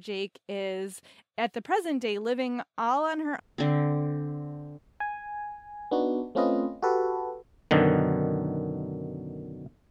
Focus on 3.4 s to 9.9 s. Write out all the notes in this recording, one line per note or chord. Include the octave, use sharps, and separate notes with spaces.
D3 C4
G#5
B3 D4 D#4 F#4
A3 C4 C#4 F4 B4 D#5
F#4 G4 A4 B4
F#2 B2 D3 D#3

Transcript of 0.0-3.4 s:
Jake is at the present day living all on her